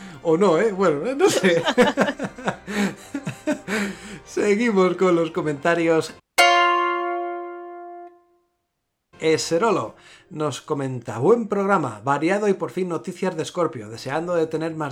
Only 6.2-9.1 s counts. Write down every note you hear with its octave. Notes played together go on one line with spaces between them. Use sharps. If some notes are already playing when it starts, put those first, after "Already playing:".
F4 C#5